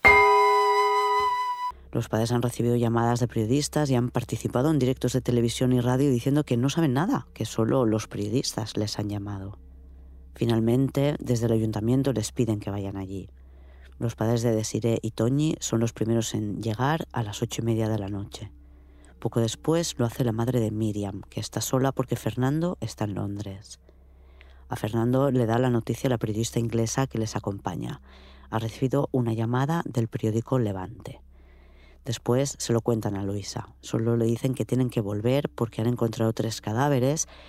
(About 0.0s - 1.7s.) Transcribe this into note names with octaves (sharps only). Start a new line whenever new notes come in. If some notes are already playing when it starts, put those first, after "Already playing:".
G#4 E5 G5 B5 C7